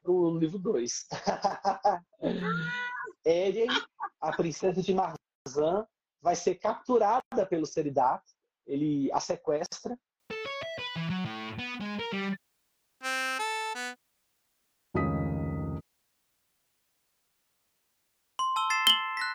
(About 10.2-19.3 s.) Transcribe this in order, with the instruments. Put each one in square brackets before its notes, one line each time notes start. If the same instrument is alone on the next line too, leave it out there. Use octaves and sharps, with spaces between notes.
[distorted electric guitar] A4
C#5
E5
B4
E3
F#3
A2
B3
G#3
A#4
G3
[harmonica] C4
A4
B3
[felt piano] F1 C#2 D#3 C#4 D#6 B6
[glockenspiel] C6
A5 E6 G7
A6 C7 E7
[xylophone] F#7 G7
[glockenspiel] F#6 A#6 B6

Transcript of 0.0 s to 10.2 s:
para o livro 2. Eren, a princesa de Marzan, vai ser capturada pelo Seridat ele a sequestra,